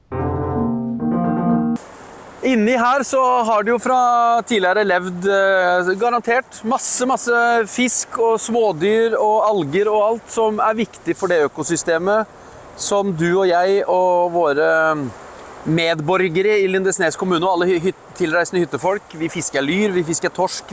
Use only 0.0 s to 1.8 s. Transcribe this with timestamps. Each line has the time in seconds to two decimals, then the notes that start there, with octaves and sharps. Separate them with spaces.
0.11 F2 C3
0.19 D3
0.27 C3
0.34 D3
0.41 C3
0.49 D3
0.55 C3 A#3
0.99 D#3 A#3
1.11 F3
1.24 D#3
1.37 F3
1.43 A#3
1.49 D#3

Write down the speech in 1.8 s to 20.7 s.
Inni her så har det jo fra tidligere levd eh, garantert masse, masse fisk og smådyr og alger og alt som er viktig for det økosystemet som du og jeg og våre medborgere i Lindesnes kommune og alle hy tilreisende hyttefolk Vi fisker lyr, vi fisker torsk,